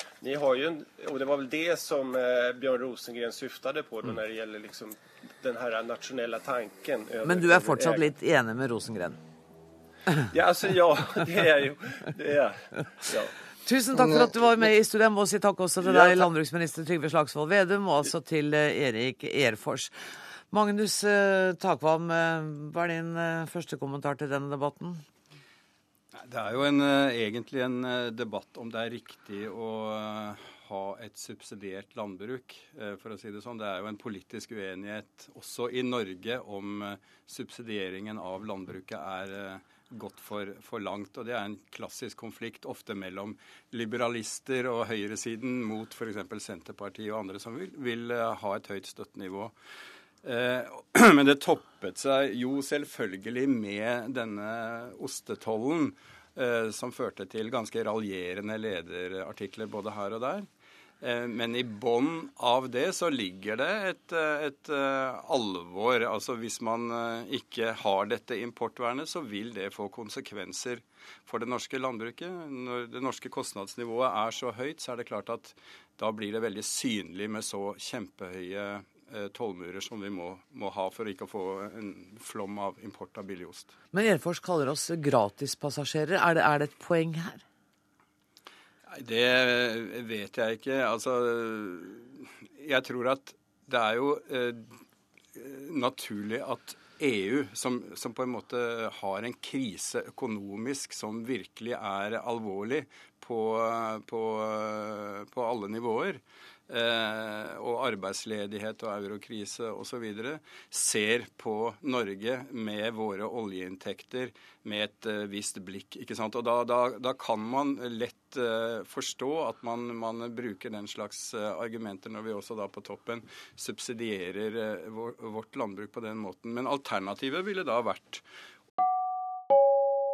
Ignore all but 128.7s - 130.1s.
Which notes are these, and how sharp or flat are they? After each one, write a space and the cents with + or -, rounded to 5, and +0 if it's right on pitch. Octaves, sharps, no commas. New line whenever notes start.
F#5 +5 D6 +0
C#5 +0 G#5 -35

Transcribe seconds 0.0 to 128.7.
ni har ju en, och det var väl det som eh, Björn Rosengren syftade på då när det gäller liksom den her nationella tanken. Över, Men du er fortsatt litt enig med Rosengren? Ja, altså ja, det er jeg jo. det er, ja. Tusen takk for at du var med i studio. Jeg må si takk også til deg, landbruksminister Trygve Slagsvold Vedum, og altså til eh, Erik Erfors. Magnus eh, Takvam, eh, hva er din første kommentar til denne debatten? Det er jo en, egentlig en debatt om det er riktig å ha et subsidiert landbruk, eh, for å si det sånn. Det er jo en politisk uenighet også i Norge om eh, subsidieringen av landbruket er eh, gått for, for langt. Og det er en klassisk konflikt ofte mellom liberalister og høyresiden mot f.eks. Senterpartiet og andre som vil, vil ha et høyt støttenivå. Men det toppet seg jo selvfølgelig med denne ostetollen, som førte til ganske raljerende lederartikler både her og der. Eh, Men i bånn av det så ligger det et, eh, et eh, alvor. Altså hvis man ikke har dette importvernet, så vil det få konsekvenser for det norske landbruket. Når det norske kostnadsnivået er så høyt, så er det klart at da blir det veldig synlig med så kjempehøye eh, tollmurer som vi må, må ha for ikke å få en flom av import av billig ost. Men Erfors kaller oss gratispassasjerer. Er er det et poeng her? Det vet jeg ikke. Altså, jeg tror at det er jo eh, naturlig at EU, som, som på en måte har en krise økonomisk som virkelig er alvorlig på, på, på alle nivåer, og arbeidsledighet og eurokrise osv., ser på Norge med våre oljeinntekter med et eh, visst blikk. ikke sant? Og da, da, da kan man lett eh, forstå at man, man bruker den slags eh, argumenter når vi også da på toppen subsidierer eh, vårt landbruk på den måten. Men alternativet ville da vært